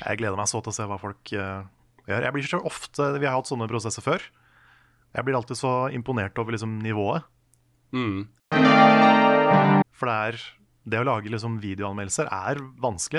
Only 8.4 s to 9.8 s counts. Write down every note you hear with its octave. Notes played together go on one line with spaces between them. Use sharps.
D#3 A3 C4 D#5 G5
D5 F5
D#5 G5
F5 A5
G5 A#5
D3 G3 D4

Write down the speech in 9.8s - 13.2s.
For det er det å lage liksom videoanmeldelser er vanskelig.